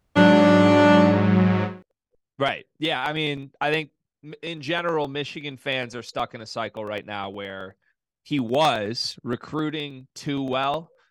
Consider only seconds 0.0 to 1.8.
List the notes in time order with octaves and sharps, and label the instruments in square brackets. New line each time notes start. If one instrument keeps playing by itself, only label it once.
[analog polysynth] G#2 F#3 [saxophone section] D4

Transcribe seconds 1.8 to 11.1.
Right. Yeah. I mean, I think in general, Michigan fans are stuck in a cycle right now where he was recruiting too well